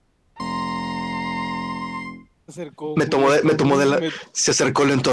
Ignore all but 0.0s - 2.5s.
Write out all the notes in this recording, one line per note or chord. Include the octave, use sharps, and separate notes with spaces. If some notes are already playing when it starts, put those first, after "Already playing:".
F1 A#5 C6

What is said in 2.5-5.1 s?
acercó. Me tomó, de, me tomó de la, me... se acercó lento